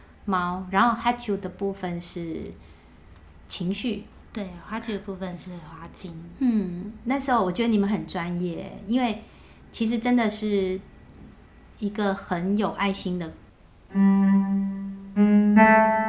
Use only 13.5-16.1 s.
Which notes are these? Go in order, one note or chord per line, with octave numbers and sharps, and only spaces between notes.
G3
G#3
A3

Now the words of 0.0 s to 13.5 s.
猫，然后 Hatchu 的部分是 情绪。对，Hatchu 的部分是花精。嗯，那时候我觉得你们很专业，因为其实真的是一个很有爱心的